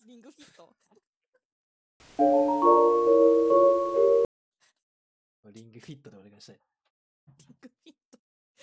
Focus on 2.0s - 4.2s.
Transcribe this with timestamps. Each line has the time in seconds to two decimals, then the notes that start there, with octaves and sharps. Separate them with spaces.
2.19 D4 A4 C#5 F5
2.33 A5
2.48 A#5
2.62 F4 A#4 D5 C#6
3.06 E4 A#4 C#5
3.50 F4 A4 C#5 C#6
3.94 G4 A#4 C#5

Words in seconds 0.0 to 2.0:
リングフィット？